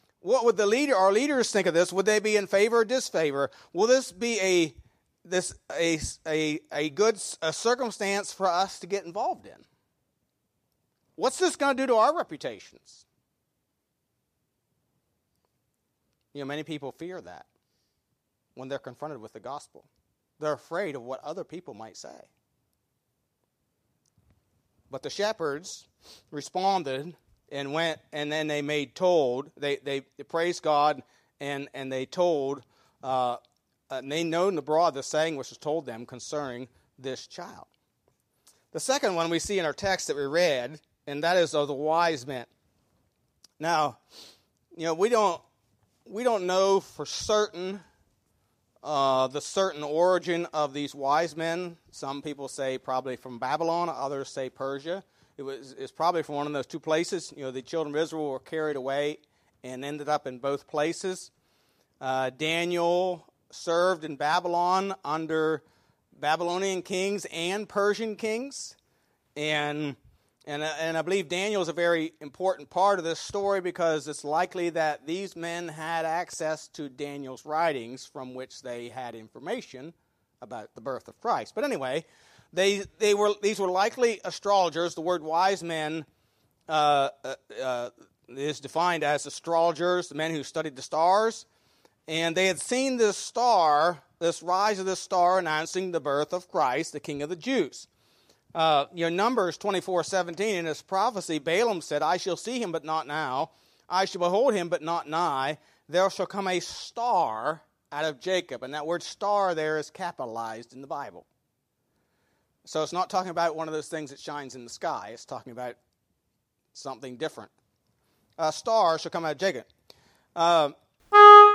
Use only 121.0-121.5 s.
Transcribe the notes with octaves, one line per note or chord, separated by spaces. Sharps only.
G#4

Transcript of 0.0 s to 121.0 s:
what would the leader our leaders think of this? Would they be in favor or disfavor? Will this be a this a a a good a circumstance for us to get involved in? What's this going to do to our reputations? You know, many people fear that when they're confronted with the gospel. They're afraid of what other people might say. But the shepherds responded and went, and then they made told, they, they, they praised God, and, and they told, uh, and they known abroad the saying which was told them concerning this child. The second one we see in our text that we read, and that is of the wise men. Now, you know, we don't, we don't know for certain uh, the certain origin of these wise men. Some people say probably from Babylon, others say Persia. It was it's probably from one of those two places. You know, the children of Israel were carried away and ended up in both places. Uh, Daniel served in Babylon under Babylonian kings and Persian kings, and and, uh, and I believe Daniel is a very important part of this story because it's likely that these men had access to Daniel's writings from which they had information about the birth of Christ. But anyway, they, they were, these were likely astrologers. The word wise men uh, uh, uh, is defined as astrologers, the men who studied the stars. And they had seen this star, this rise of this star announcing the birth of Christ, the King of the Jews. Uh, you know, Numbers 24 17, in his prophecy, Balaam said, I shall see him, but not now. I shall behold him, but not nigh. There shall come a star out of Jacob. And that word star there is capitalized in the Bible. So it's not talking about one of those things that shines in the sky, it's talking about something different. A star shall come out of Jacob. Uh,